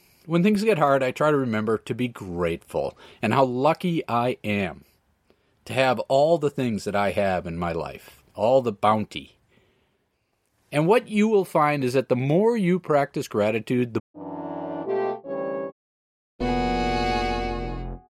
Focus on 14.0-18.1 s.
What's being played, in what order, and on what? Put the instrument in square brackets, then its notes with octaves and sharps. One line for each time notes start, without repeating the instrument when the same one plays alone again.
[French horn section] F#2 E3 D4
B2 G#3 A3 F4 G4
D2 E3 G3 C#4 G4 C#5
[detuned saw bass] F1 [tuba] A#2 [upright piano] B3 [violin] F#4 G#4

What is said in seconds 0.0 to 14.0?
When things get hard, I try to remember to be grateful and how lucky I am to have all the things that I have in my life, all the bounty. And what you will find is that the more you practice gratitude, the